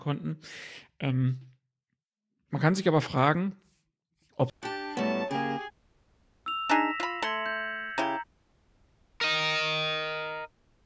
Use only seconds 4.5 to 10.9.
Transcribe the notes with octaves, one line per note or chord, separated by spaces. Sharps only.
D4 G4 A5
A2 F#3 G3 A3 B3 A5
C#3 A#3 G4 G#4
E6 F7
D4 D#4 G#4 A#6 B6 E7
F4 B5
A3 C6 G#6 C#7 F#7
G6
C#3 E4 G4 A#5 G6
A#4 D#5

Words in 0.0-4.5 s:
konnten. Ähm, man kann sich aber fragen, ob